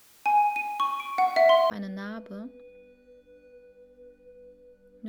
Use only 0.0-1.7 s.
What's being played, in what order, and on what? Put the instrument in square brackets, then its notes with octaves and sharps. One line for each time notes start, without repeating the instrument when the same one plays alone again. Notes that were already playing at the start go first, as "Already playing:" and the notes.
[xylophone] G#5
D#7
C#6
D7
F#5
E5
C6